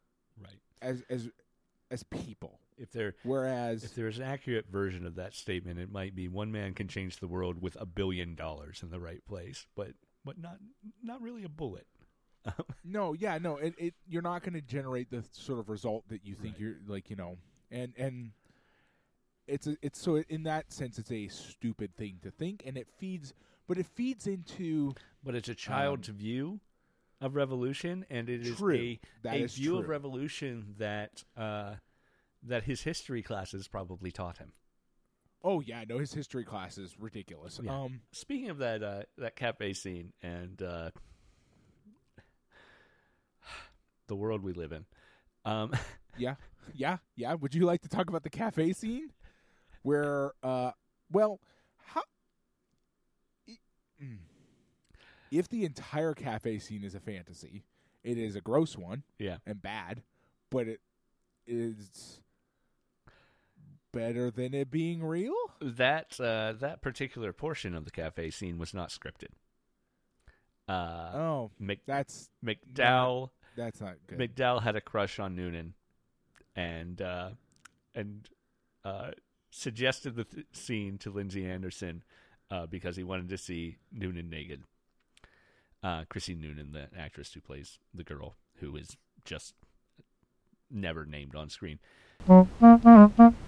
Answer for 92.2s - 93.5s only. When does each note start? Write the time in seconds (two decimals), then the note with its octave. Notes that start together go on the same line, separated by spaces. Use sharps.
92.29 F#3
92.62 A#3
92.85 A#3
92.96 G#3
93.19 A#3